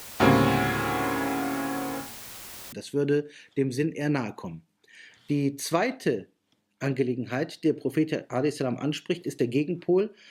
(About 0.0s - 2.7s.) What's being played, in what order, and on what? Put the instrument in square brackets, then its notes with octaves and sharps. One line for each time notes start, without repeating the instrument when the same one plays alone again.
[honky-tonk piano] D2 A2 C#3 G3 A#3 C4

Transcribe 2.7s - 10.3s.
Das würde dem Sinn eher nahe kommen. Die zweite Angelegenheit, die der Prophet salam anspricht, ist der Gegenpol.